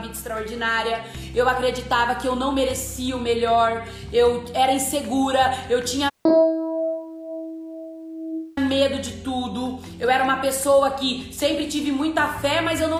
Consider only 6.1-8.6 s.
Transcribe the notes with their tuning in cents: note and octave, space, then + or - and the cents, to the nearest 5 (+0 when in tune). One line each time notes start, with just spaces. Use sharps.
E4 -35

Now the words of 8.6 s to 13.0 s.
medo de tudo, eu era uma pessoa que sempre tive muita fé, mas eu não